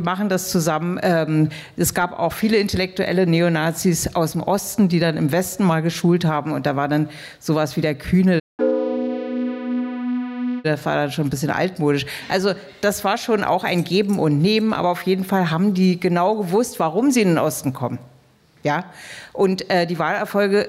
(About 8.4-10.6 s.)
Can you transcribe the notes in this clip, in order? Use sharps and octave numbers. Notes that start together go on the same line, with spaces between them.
B3 D#4 A4 C5